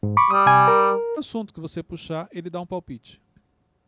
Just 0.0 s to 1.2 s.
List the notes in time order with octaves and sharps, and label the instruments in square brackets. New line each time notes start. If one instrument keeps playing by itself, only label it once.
[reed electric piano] G#2
B5 C#6 D6
[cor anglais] G3 [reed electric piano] D#6
[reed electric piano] C3 G#5
A#4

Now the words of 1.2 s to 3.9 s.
assunto que você puxar, ele dá um palpite.